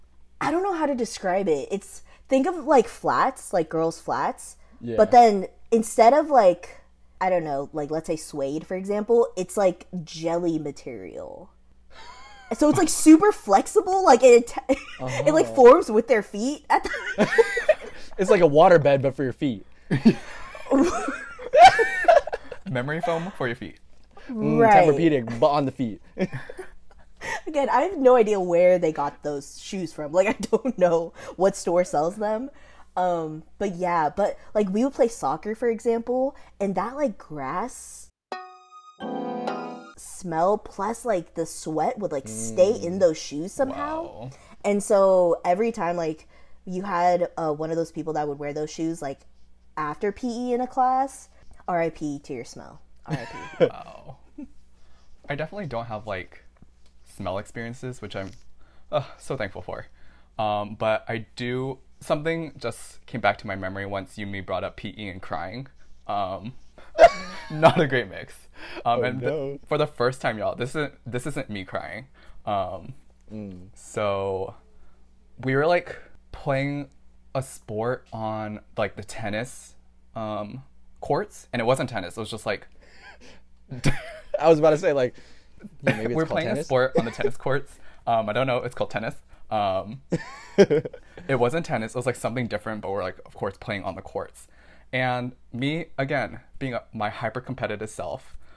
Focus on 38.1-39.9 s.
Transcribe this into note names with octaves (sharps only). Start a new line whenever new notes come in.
F#4 D#6
F3 G#3 A3 B3 C#4 G5
E3 G3 C4 D#6 F6